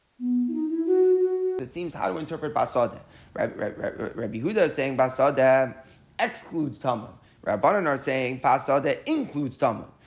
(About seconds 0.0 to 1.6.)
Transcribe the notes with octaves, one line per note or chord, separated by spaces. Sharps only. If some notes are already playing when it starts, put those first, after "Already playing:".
B3
E4
D#4
E4
F#4
F#4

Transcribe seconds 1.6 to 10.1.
It seems how to interpret basada. Rabbi Huda is saying basada excludes tamud. Rabbanan are saying basada includes tamud.